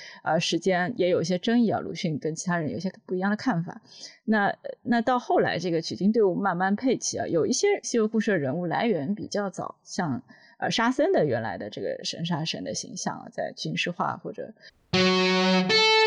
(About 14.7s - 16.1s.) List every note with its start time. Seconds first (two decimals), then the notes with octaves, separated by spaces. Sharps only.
14.94 F#3
15.70 A4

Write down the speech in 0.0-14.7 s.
呃时间也有一些争议啊。鲁迅跟其他人有些不一样的看法。那那到后来，这个取经队伍慢慢配齐啊，有一些西游故事的人物来源比较早，像呃沙僧的原来的这个神沙神的形象，在军事化或者